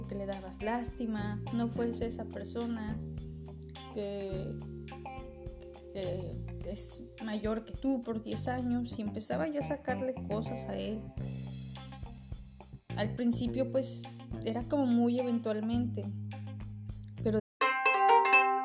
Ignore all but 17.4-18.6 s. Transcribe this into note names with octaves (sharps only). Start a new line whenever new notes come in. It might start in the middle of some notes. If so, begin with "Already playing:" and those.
C4 C5
C5
G4
A#4
C4
C5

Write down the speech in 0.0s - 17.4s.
que le dabas lástima, no fuese esa persona que, es mayor que tú por 10 años y empezaba yo a sacarle cosas a él. Al principio pues era como muy eventualmente, pero